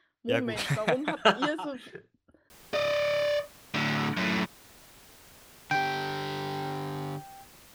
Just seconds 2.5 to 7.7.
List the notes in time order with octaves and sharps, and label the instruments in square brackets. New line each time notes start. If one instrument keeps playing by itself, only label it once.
[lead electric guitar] D5 D#5
A2 D3
F#2 A2
[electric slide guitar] D3 G4 [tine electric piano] G5